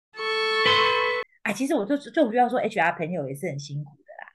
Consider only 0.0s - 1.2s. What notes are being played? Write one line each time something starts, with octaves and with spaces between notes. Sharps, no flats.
A4 C#6
B4 C6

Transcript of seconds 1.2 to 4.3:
哎，其实我就就不需要说，HR 朋友也是很辛苦的啦。